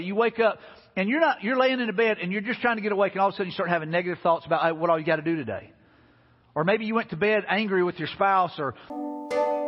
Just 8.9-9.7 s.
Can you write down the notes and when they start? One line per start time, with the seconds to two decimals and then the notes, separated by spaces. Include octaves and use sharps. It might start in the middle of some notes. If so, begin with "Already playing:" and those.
Already playing: B3 D4
9.31 B3 D4